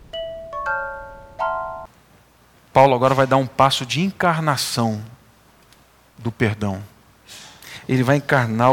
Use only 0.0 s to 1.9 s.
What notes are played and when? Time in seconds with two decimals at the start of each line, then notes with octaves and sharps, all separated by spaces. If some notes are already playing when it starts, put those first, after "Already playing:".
0.13 E5 F#7
0.53 D5 C#6
0.66 C#5 A5 F6 G6
1.39 E5 F#5 A5 A#5 C6 F6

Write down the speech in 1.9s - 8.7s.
Paulo agora vai dar um passo de encarnação do perdão. ele vai encarnar